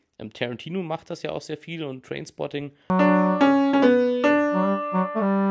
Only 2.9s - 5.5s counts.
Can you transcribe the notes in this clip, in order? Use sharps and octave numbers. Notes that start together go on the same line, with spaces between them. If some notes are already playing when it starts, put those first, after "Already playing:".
Already playing: F#3
D4
C#4
C#4
B3
D4
F#3
G3
F#3
A3
G3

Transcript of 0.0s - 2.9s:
Ähm, Tarantino macht das ja auch sehr viel und Trainspotting